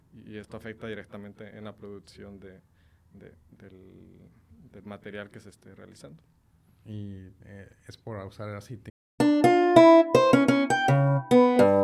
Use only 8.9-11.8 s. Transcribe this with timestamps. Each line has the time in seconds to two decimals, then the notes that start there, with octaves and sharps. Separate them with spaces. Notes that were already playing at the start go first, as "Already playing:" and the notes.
9.20 D4
9.44 F4
9.76 E4
10.15 C5
10.33 C#4
10.48 C#4
10.70 G5
10.88 C#3
11.31 B3
11.59 G2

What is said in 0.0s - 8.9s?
y, esto afecta directamente en la producción de, de, del, del, material que se esté realizando. ¿Y eh, es por usar el aceite